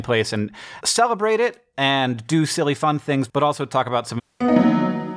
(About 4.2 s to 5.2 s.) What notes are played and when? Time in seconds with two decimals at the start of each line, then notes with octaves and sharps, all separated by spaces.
4.40 B3
4.48 D#4
4.56 F#3